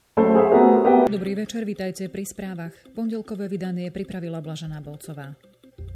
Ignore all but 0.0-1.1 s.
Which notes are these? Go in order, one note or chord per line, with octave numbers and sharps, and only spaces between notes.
F#3 A3 C#4 F#4 A4 C5
G#4 C5 E5
A3 B3 C4 F#4 G4 A#4
B3 G4 A#4 E5 F#5 G5